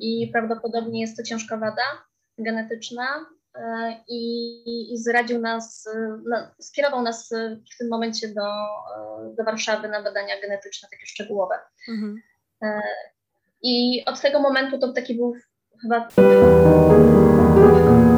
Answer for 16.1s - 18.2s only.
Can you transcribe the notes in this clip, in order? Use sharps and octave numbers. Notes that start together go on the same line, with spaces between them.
G3 B4
E2
D#3
A#3 G#4
G3
E2
G4
B3 G#4
A#2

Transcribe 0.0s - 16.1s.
i prawdopodobnie jest to ciężka wada genetyczna e, i, i zradził nas, na, skierował nas w tym momencie do, do Warszawy na badania genetyczne takie szczegółowe. Mhm. I od tego momentu to taki był chyba